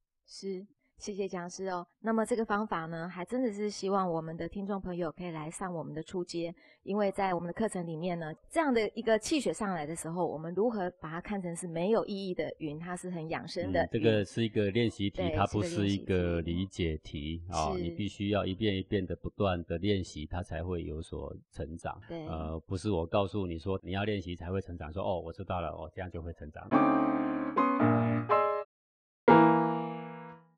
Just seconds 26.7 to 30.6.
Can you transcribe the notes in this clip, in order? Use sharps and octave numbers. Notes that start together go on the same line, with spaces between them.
D2 C4 C#4 D#4 G5 D6
B3 C#4 C6 D#6
A#1 G2 A#2
G#4 D5 D#5 G#5 C6 E6
E3 A#3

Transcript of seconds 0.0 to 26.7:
是。谢谢讲师哦。那么这个方法呢，还真的是希望我们的听众朋友可以来上我们的初阶，因为在我们的课程里面呢，这样的一个气血上来的时候，我们如何把它看成是没有意义的云，它是很养生的。嗯，这个是一个练习题，它不是一个理解题啊，哦，你必须要一遍一遍的不断的练习，它才会有所成长。对，呃，不是我告诉你说你要练习才会成长，说哦，我知道了，哦，这样就会成长。